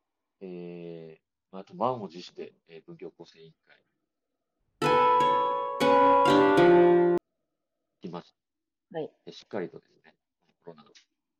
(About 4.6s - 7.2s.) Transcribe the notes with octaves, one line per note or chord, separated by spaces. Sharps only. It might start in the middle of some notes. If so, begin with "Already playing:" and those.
A4 B4 G#5
C#5
C#4 B4 C#6
D4 G4 F5
F3